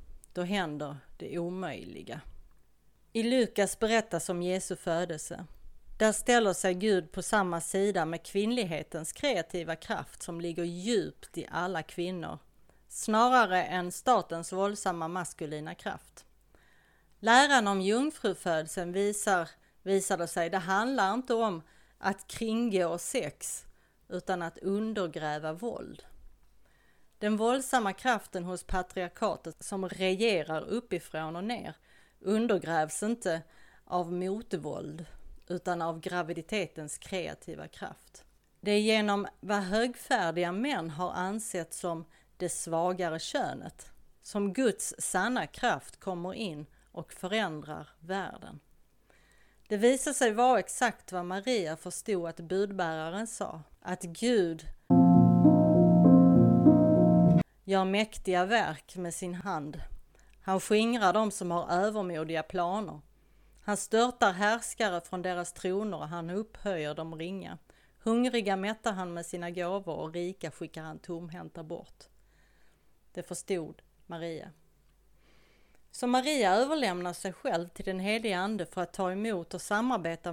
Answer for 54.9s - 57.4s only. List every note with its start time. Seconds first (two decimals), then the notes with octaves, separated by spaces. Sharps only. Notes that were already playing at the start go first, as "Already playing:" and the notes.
Already playing: A#2 F3 C4
55.14 A#2
55.44 D#4
55.75 F3
56.04 C4
56.35 A#2
56.66 D#4
56.96 F3
57.26 D#3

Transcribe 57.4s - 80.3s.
gör mäktiga verk med sin hand. Han skingrar dem som har övermodiga planer. Han störtar härskare från deras troner och han upphöjer de ringa. Hungriga mättar han med sina gåvor och rika skickar han tomhänta bort. Det förstod Maria. Så Maria överlämnar sig själv till den helige Ande för att ta emot och samarbeta